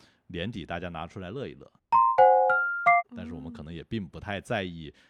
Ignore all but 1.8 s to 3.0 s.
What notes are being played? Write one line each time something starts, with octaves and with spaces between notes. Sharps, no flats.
A#5 C6
C5 F#5 G#5
F6
F5 D6 C7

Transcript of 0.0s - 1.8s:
年底大家拿出来乐一乐。